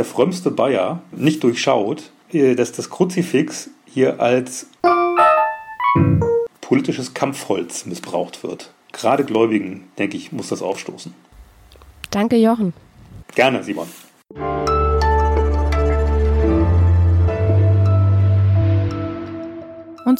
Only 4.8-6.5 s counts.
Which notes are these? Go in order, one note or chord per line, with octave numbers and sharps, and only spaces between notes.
F4 F5 D6
D#5 F5 A5 D#6 E6
A5
B5 C#6
F2 G#2 C#3 E3
A#4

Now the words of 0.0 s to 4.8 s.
frömmste Bayer nicht durchschaut, äh, dass das Kruzifix hier als